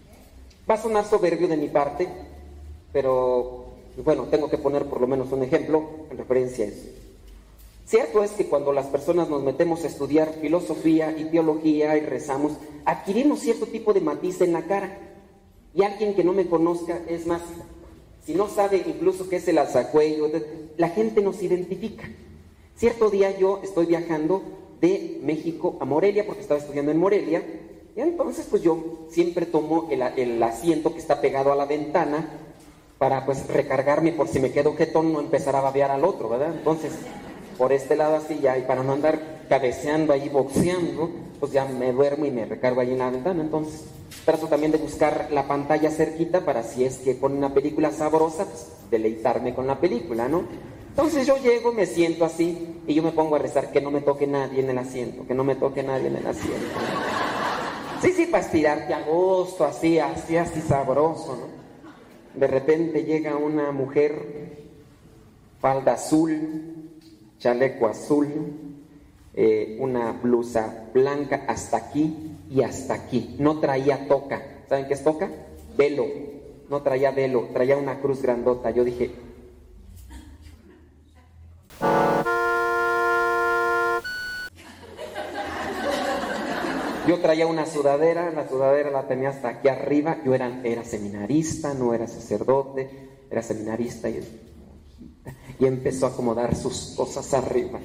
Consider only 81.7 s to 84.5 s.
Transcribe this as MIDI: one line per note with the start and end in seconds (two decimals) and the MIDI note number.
81.82 82.21 50
81.82 82.21 52
81.82 82.21 54
81.82 82.21 58
81.82 82.21 62
82.25 83.98 65
82.25 83.98 70
84.05 84.46 90